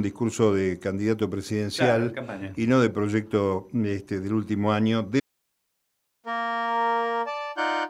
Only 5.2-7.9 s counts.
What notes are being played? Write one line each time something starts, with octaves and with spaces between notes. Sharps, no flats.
A#3 A#4
D5 A5
D#4 F4 D5 F#5 F#6 G6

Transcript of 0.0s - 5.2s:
un discurso de candidato presidencial Claro, y no de proyecto este, del último año, de